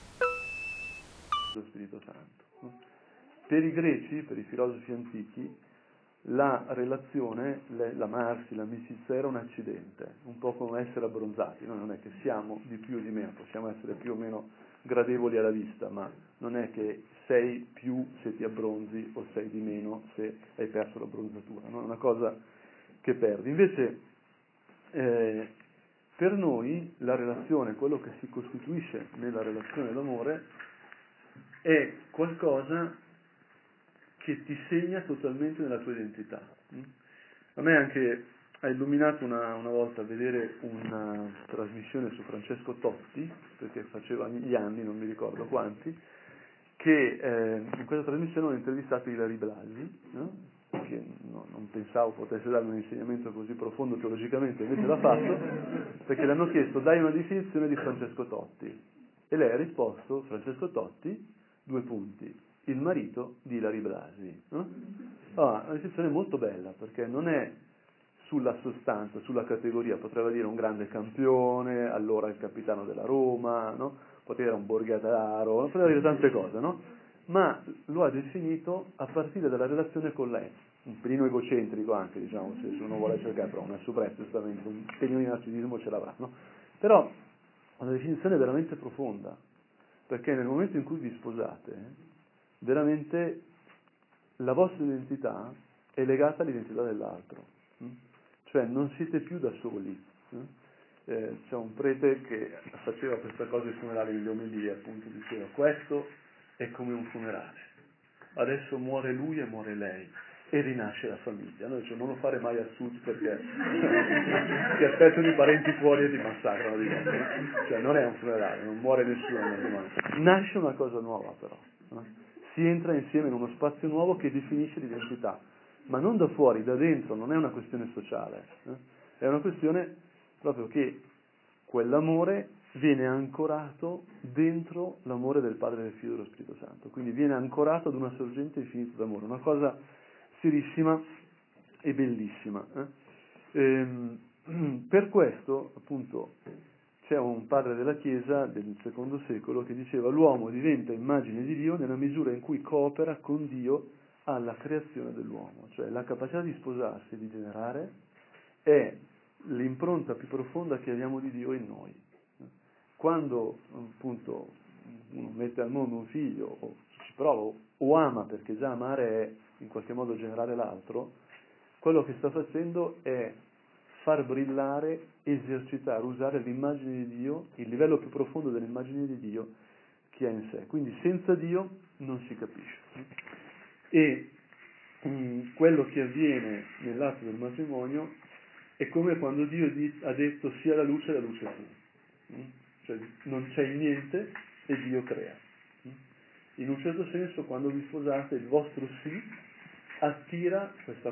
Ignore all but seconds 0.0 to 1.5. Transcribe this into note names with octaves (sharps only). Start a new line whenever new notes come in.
B4 E6 E7
D6 F#7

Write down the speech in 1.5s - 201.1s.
lo Spirito Santo. Per i greci, per i filosofi antichi, la relazione, l'amarsi, l'amicizia era un accidente, un po' come essere abbronzati, noi non è che siamo di più o di meno, possiamo essere più o meno gradevoli alla vista, ma non è che sei più se ti abbronzi o sei di meno se hai perso l'abbronzatura, no? è una cosa che perdi. Invece eh, per noi la relazione, quello che si costituisce nella relazione d'amore, è qualcosa che ti segna totalmente nella tua identità. Mm? A me anche ha illuminato una, una volta vedere una trasmissione su Francesco Totti, perché faceva gli anni, non mi ricordo quanti, che eh, in questa trasmissione ho intervistato Ilari Blasi, no? Che no, non pensavo potesse dare un insegnamento così profondo teologicamente, invece l'ha fatto, perché le hanno chiesto dai una definizione di Francesco Totti. E lei ha risposto, Francesco Totti, due punti, il marito di Ilari Blasi. No? Allora, una descrizione molto bella perché non è sulla sostanza, sulla categoria, potrebbe dire un grande campione, allora il capitano della Roma, no? poteva dire un borgataro, poteva dire tante cose, no? ma lo ha definito a partire dalla relazione con lei, un pelino egocentrico anche, diciamo, se uno vuole cercare, però una suprezza, giustamente, un pelino di narcisismo ce l'avrà, no? però una definizione veramente profonda, perché nel momento in cui vi sposate, veramente la vostra identità è legata all'identità dell'altro, mm? cioè non siete più da soli. Mm? Eh, c'è un prete che faceva questa cosa ai funerali nelle omelie, appunto diceva questo è come un funerale, adesso muore lui e muore lei e rinasce la famiglia. Noi cioè, non lo fare mai al sud perché ti aspettano i parenti fuori e ti massacrano di. Cioè non è un funerale, non muore nessuno. Nasce una cosa nuova però. No? si entra insieme in uno spazio nuovo che definisce l'identità, ma non da fuori, da dentro, non è una questione sociale, eh? è una questione proprio che quell'amore viene ancorato dentro l'amore del Padre, del Figlio e dello Spirito Santo, quindi viene ancorato ad una sorgente infinita d'amore, una cosa serissima e bellissima. Eh? Ehm, per questo, appunto, c'è un padre della Chiesa del secondo secolo che diceva l'uomo diventa immagine di Dio nella misura in cui coopera con Dio alla creazione dell'uomo, cioè la capacità di sposarsi e di generare è l'impronta più profonda che abbiamo di Dio in noi. Quando appunto uno mette al mondo un figlio o prova o ama perché già amare è in qualche modo generare l'altro, quello che sta facendo è far brillare, esercitare, usare l'immagine di Dio, il livello più profondo dell'immagine di Dio che ha in sé. Quindi senza Dio non si capisce. E mm, quello che avviene nell'atto del matrimonio è come quando Dio ha detto sia la luce la luce fu. Mm? Cioè non c'è niente e Dio crea. In un certo senso quando vi sposate il vostro sì attira questa